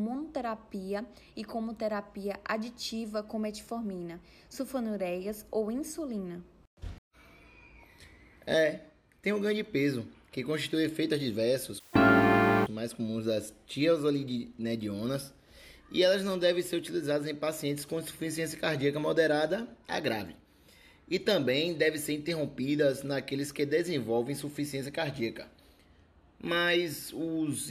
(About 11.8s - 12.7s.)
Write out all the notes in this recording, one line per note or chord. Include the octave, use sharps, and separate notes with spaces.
G#1 A2 G3 C#4 D4 F4 E5 F6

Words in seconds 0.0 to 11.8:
monoterapia e como terapia aditiva com metformina, sulfonilureias ou insulina. É, tem um ganho de peso, que constitui efeitos diversos,